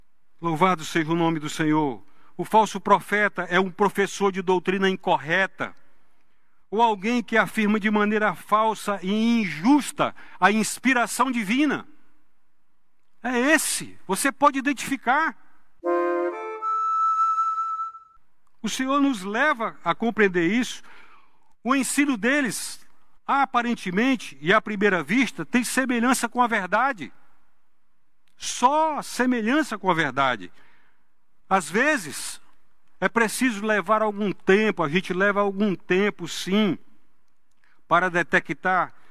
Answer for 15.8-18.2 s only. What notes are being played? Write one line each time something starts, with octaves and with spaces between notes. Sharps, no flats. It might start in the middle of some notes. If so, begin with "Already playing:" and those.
D#4 F4 C5
A4 D6
E6